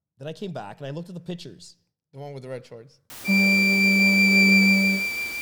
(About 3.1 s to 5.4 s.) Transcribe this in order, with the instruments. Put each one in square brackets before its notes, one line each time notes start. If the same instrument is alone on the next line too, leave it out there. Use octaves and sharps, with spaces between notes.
[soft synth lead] G3 [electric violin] D7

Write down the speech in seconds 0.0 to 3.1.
then I came back and I looked at the pictures, the one with the red shorts.